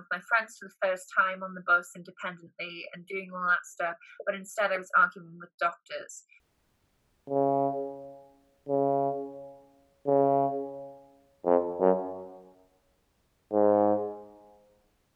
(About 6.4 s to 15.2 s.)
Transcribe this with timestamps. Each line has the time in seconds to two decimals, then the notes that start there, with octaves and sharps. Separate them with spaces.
7.30 C#3
8.69 C#3
10.07 C#3
11.45 F2
11.80 F#2
13.52 G#2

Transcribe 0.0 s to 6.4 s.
with my friends for the first time on the bus independently and doing all that stuff. But instead I was arguing with doctors.